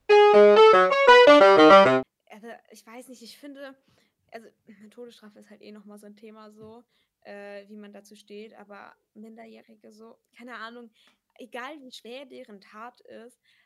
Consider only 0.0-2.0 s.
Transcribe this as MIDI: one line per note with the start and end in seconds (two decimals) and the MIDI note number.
0.09 0.33 68
0.33 0.52 56
0.56 0.70 69
0.72 0.84 54
0.90 1.02 73
1.06 1.21 71
1.27 1.36 62
1.40 1.54 55
1.57 1.67 51
1.70 1.84 55
1.85 1.96 48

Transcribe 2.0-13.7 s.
also ich weiß nicht, ich finde, also Todesstrafe ist halt eh nochmal so ein Thema so, äh, wie man dazu steht, aber Minderjährige so, keine Ahnung, egal wie schwer deren Tat ist,